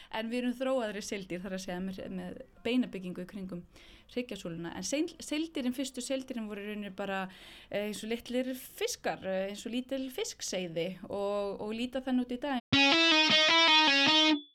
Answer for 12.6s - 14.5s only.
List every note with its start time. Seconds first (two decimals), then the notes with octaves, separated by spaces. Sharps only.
12.73 C#4
12.92 E4
13.12 D#4
13.31 D#4
13.49 E4
13.68 D#4
13.88 C#4
14.07 D#4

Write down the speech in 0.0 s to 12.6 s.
en við erum þróaðri seildýr þar að segja með, með beinabyggingu í kringum hryggjarsúluna. En seildýrin, fyrstu seildýrin voru í rauninni bara eins og litlir fiskar, eins og lítil fiskseiði og, og líta þann út í dag